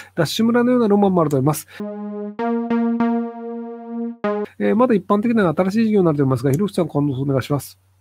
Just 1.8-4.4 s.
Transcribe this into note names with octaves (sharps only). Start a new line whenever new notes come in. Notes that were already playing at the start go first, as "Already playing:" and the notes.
Already playing: G#3
A#3
A#3
A#3
G#3